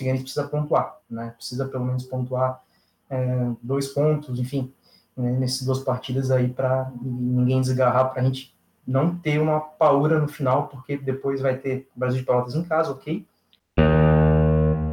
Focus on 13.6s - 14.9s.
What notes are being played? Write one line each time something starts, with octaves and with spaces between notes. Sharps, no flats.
D#2